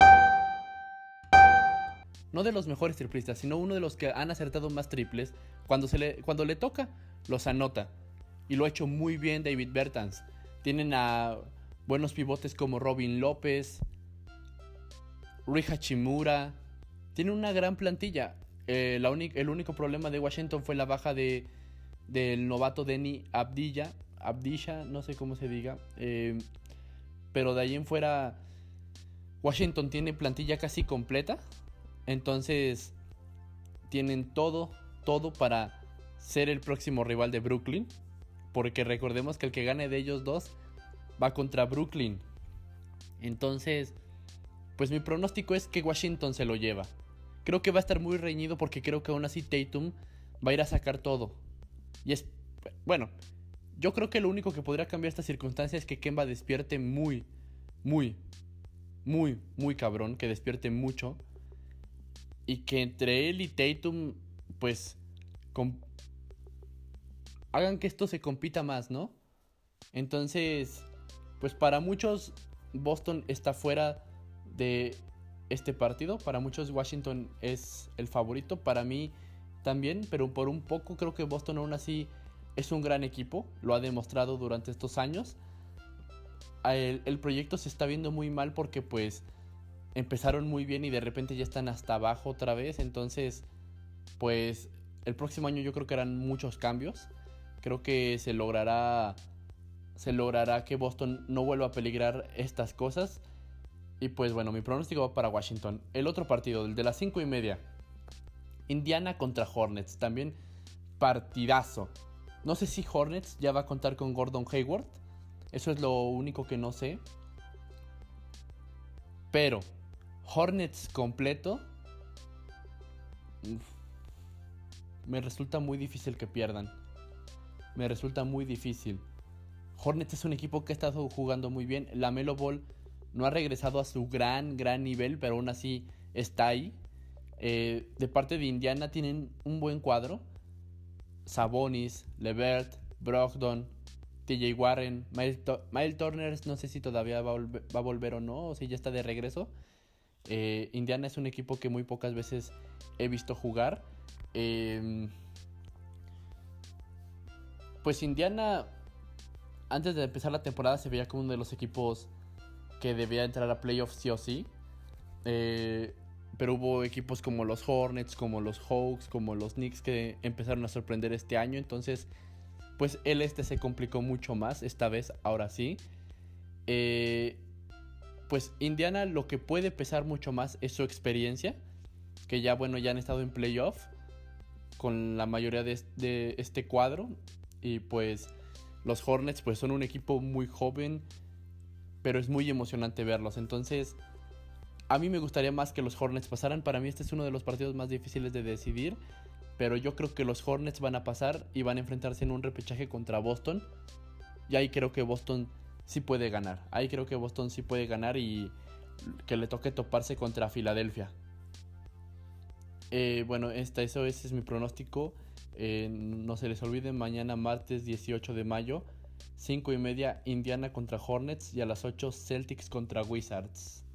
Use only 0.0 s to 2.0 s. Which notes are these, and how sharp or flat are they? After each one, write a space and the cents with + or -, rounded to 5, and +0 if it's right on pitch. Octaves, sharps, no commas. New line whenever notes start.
G5 -15
G5 -15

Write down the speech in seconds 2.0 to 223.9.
No de los mejores triplistas, sino uno de los que han acertado más triples. Cuando, le, cuando le toca, los anota. Y lo ha hecho muy bien David Bertans. Tienen a buenos pivotes como Robin López, Rui Hachimura. Tienen una gran plantilla. Eh, el único problema de Washington fue la baja de, del novato Denny Abdilla, Abdisha, no sé cómo se diga. Eh, pero de ahí en fuera, Washington tiene plantilla casi completa. Entonces, tienen todo, todo para ser el próximo rival de Brooklyn. Porque recordemos que el que gane de ellos dos va contra Brooklyn. Entonces, pues mi pronóstico es que Washington se lo lleva. Creo que va a estar muy reñido porque creo que aún así Tatum va a ir a sacar todo. Y es, bueno, yo creo que lo único que podría cambiar esta circunstancia es que Kemba despierte muy, muy, muy, muy cabrón, que despierte mucho. Y que entre él y Tatum, pues, hagan que esto se compita más, ¿no? Entonces, pues para muchos Boston está fuera de este partido. Para muchos Washington es el favorito, para mí también, pero por un poco creo que Boston aún así es un gran equipo, lo ha demostrado durante estos años. el, el, proyecto se está viendo muy mal porque pues empezaron muy bien y de repente ya están hasta abajo otra vez. Entonces, pues el próximo año yo creo que harán muchos cambios. Creo que se logrará se logrará que Boston no vuelva a peligrar estas cosas. Y pues bueno, mi pronóstico va para Washington. El otro partido, el de las 5 y media. Indiana contra Hornets. También partidazo. No sé si Hornets ya va a contar con Gordon Hayward. Eso es lo único que no sé. Pero Hornets completo. me resulta muy difícil que pierdan. Me resulta muy difícil. Hornets es un equipo que ha estado jugando muy bien. La Melo Ball no ha regresado a su gran, gran nivel, pero aún así está ahí. Eh, de parte de Indiana tienen un buen cuadro. Sabonis, Levert, Brogdon, TJ Warren, Miles, Turner, no sé si todavía va a, volver, o no, o si ya está de regreso. Eh, Indiana es un equipo que muy pocas veces he visto jugar. Em, pues Indiana antes de empezar la temporada se veía como uno de los equipos que debía entrar a playoffs sí o sí. Eh, pero hubo equipos como los Hornets, como los Hawks, como los Knicks que empezaron a sorprender este año. Entonces, pues el este se complicó mucho más esta vez, ahora sí. Eh, pues Indiana lo que puede pesar mucho más es su experiencia. Que ya, bueno, ya han estado en playoff con la mayoría de, de este cuadro. Y pues los Hornets pues son un equipo muy joven, pero es muy emocionante verlos. Entonces, a mí me gustaría más que los Hornets pasaran. Para mí este es uno de los partidos más difíciles de decidir. Pero yo creo que los Hornets van a pasar y van a enfrentarse en un repechaje contra Boston. Y ahí creo que Boston sí puede ganar. Ahí creo que Boston sí puede ganar y que le toque toparse contra Filadelfia. Eh, bueno, esta, eso ese es mi pronóstico. Eh, no se les olvide, mañana martes 18 de mayo, 5 y media, Indiana contra Hornets y a las 8 Celtics contra Wizards.